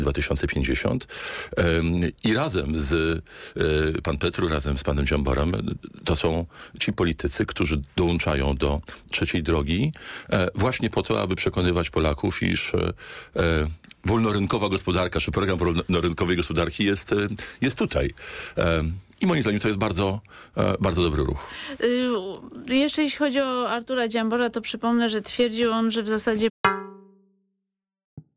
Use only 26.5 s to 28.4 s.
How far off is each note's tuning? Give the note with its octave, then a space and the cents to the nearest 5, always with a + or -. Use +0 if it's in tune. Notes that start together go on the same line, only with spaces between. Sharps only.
G3 -25 G#4 +0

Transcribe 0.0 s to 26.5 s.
2050. I razem z e, pan Petru, razem z panem Dziamborem, to są ci politycy, którzy dołączają do trzeciej drogi e, właśnie po to, aby przekonywać Polaków, iż e, wolnorynkowa gospodarka, czy program wolnorynkowej gospodarki jest, jest tutaj. I moim zdaniem to jest bardzo, e, bardzo dobry ruch. Y, jeszcze jeśli chodzi o Artura Dziambora, to przypomnę, że twierdził on, że w zasadzie